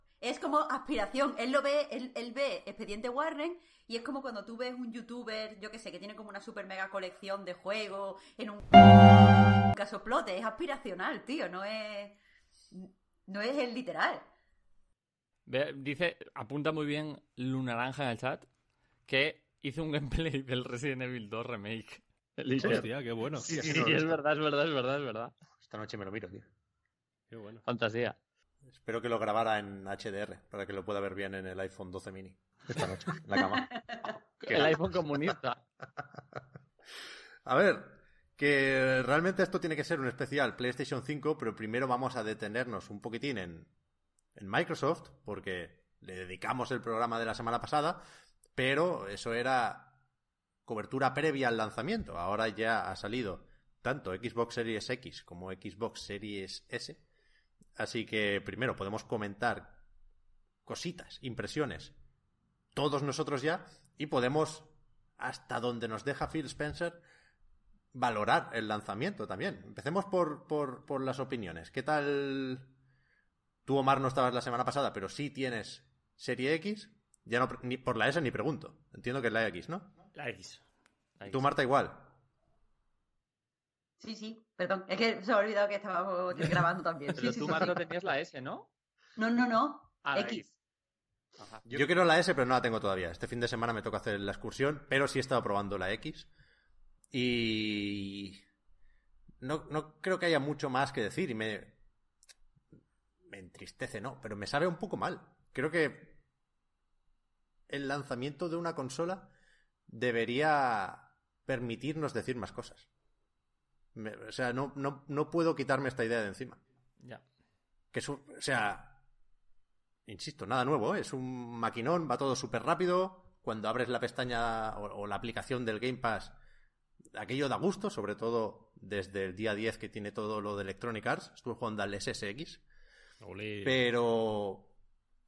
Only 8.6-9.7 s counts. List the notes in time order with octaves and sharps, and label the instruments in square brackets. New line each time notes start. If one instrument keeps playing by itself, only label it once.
[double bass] G#2 [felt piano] G3 [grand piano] F5 [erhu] G5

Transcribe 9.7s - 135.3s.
caso plote. Es aspiracional, tío, no es. No es el literal. Dice, apunta muy bien Lu Naranja en el chat, que hizo un gameplay del Resident Evil 2 Remake. Iker. Hostia, qué bueno. Sí, sí, he es verdad, es verdad, es verdad, es verdad. Esta noche me lo miro, tío. Qué bueno. Fantasía. Espero que lo grabara en HDR para que lo pueda ver bien en el iPhone 12 mini. Esta noche, en la cama. El iPhone comunista. A ver, que realmente esto tiene que ser un especial PlayStation 5, pero primero vamos a detenernos un poquitín en, en Microsoft, porque le dedicamos el programa de la semana pasada, pero eso era cobertura previa al lanzamiento. Ahora ya ha salido tanto Xbox Series X como Xbox Series S. Así que primero podemos comentar cositas, impresiones, todos nosotros ya, y podemos, hasta donde nos deja Phil Spencer, valorar el lanzamiento también. Empecemos por, por, por las opiniones. ¿Qué tal? Tú, Omar, no estabas la semana pasada, pero sí tienes Serie X. Ya no, ni por la S ni pregunto. Entiendo que es la X, ¿no? La X. La X. Tú, Marta, igual. Sí, sí, perdón. Es que se me ha olvidado que estábamos grabando también. Pero Sí, tú, sí, Marta, sí. tenías la S, ¿no? No, no, no. Ah, X. Ajá. Yo... quiero la S, pero no la tengo todavía. Este fin de semana me toca hacer la excursión, pero sí he estado probando la X. Y. No, no creo que haya mucho más que decir. Y me. Me entristece, ¿no? Pero me sabe un poco mal. Creo que. El lanzamiento de una consola debería permitirnos decir más cosas. Me- o sea, no, no, no puedo quitarme esta idea de encima. Ya. Que es un- o sea, insisto, nada nuevo, ¿eh? es un maquinón, va todo súper rápido. Cuando abres la pestaña o, o la aplicación del Game Pass, aquello da gusto, sobre todo desde el día 10 que tiene todo lo de Electronic Arts. Estuve jugando al SSX, pero,